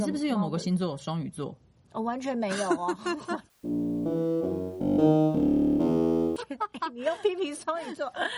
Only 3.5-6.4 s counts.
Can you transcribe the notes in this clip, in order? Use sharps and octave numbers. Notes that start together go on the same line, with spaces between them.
A#1
E3
F#2
G1
D#3
D1
E2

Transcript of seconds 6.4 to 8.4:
你又批评双鱼座，